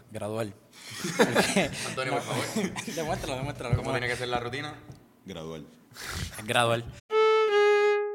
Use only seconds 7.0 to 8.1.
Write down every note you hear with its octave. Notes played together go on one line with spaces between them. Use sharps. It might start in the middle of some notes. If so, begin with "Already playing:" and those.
A4
G#4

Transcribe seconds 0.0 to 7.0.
gradual. Porque- Antonio, por favor, demuéstralo, demuéstralo. ¿cómo tiene que ser la rutina? gradual. Es gradual.